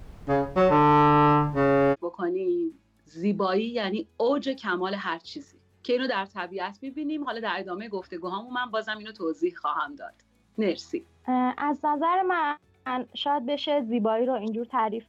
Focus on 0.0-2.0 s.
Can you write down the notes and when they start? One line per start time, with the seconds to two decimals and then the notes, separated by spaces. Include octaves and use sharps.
0.28 C#3
0.57 F#3
0.70 D3
1.55 C#3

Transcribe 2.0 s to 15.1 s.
بکنیم زیبایی یعنی اوج کمال هر چیزی. که اینو در طبیعت می‌بینیم. حالا در ادامه گفتگوهامون من بازم اینو توضیح خواهم داد. مرسی. از نظر من شاید بشه زیبایی رو اینجور تعریف